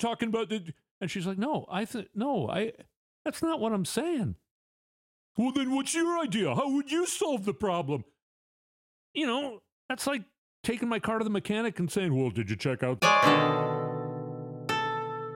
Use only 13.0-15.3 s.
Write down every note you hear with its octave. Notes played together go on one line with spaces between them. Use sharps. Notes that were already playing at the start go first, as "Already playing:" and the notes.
G#3 G#4 C#5 D5 G#5
B2 D3 D#3 A4
A4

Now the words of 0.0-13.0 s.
talking about the and she's like, "No, I th- no, I that's not what I'm saying." Well, then what's your idea? How would you solve the problem? You know, that's like taking my car to the mechanic and saying, "Well, did you check out